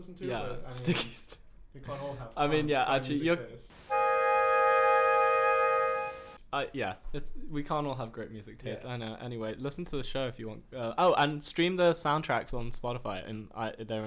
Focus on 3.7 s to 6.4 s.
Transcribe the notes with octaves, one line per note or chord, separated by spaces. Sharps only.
A#4 C5 D#5 G#5